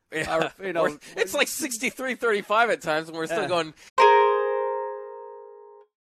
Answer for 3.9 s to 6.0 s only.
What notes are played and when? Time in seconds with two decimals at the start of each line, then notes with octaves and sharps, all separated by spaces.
3.98 G#4 A#4 C5